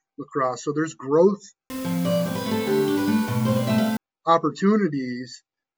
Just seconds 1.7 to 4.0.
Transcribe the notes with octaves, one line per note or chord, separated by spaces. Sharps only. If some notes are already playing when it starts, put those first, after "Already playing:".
Already playing: C4
F3
B2 D5
C4
B4
A3
A4
D3 G4
D4
B4
A3
B2
C4 C5
D5
A3 E5
F5